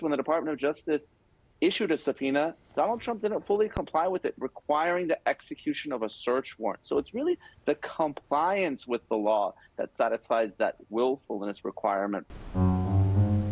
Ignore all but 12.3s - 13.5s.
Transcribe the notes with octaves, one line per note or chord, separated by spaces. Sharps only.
F#2
G2
G#2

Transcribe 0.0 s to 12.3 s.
when the Department of Justice issued a subpoena, Donald Trump didn't fully comply with it, requiring the execution of a search warrant. So it's really the compliance with the law that satisfies that willfulness requirement